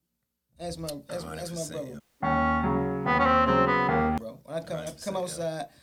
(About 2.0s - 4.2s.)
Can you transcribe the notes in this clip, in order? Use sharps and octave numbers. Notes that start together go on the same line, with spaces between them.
D#2 C#4
C#3 F#3
D#2 B3
C#4
C4
C#3 F#3 C4
B3
D#2 A#3